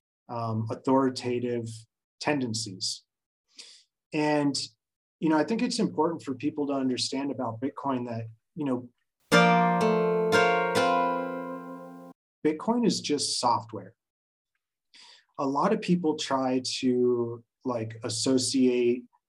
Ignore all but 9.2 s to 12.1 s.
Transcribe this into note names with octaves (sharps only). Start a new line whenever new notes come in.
F3 A#3 F4 A#4 C5 D5
A3
F4 A#4 C5 C#5
C4 F4 B4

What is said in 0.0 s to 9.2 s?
um, authoritative tendencies. And you know, I think it's important for people to understand about Bitcoin that you know,